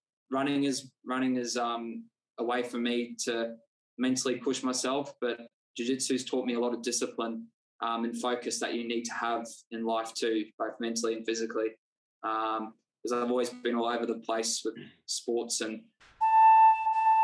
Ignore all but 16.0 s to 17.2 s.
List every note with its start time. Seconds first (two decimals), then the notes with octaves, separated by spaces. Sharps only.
16.21 A5
16.93 A5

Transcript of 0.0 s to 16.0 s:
running is running is um, a way for me to mentally push myself. But jiu-jitsu has taught me a lot of discipline um, and focus that you need to have in life too, both mentally and physically. Because I've always been all over the place with sports and